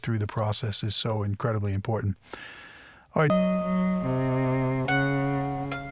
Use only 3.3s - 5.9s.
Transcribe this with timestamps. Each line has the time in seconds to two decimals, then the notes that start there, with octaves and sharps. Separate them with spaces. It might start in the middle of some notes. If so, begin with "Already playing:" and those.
Already playing: F#3 D#5
3.63 F#3
4.05 C3
4.88 C#3 F#5
5.72 F5